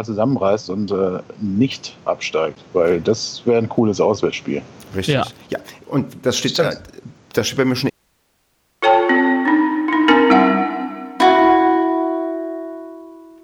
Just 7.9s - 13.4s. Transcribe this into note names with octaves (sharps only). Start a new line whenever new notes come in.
F4 A4 C#5 G5 A5
C4
D4 D#4
D#4 E4
C4 D4 E4 A#4 G#5
G3 C4 E5 F#5
E4 F#4